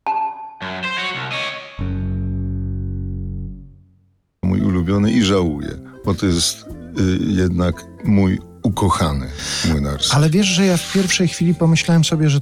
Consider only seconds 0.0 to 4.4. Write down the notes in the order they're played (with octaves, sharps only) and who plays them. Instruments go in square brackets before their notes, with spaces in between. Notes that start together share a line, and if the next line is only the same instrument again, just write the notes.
[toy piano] A5
[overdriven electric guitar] F#2
C5
F#4 C#5
C2
C#5 D#5
[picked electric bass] F#1 F#2